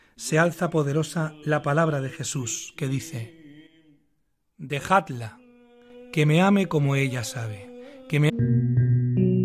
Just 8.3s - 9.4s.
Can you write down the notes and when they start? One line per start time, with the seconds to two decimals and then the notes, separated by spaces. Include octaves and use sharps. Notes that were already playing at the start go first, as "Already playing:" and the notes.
Already playing: A#3
8.39 B2
8.77 B2
9.17 F#3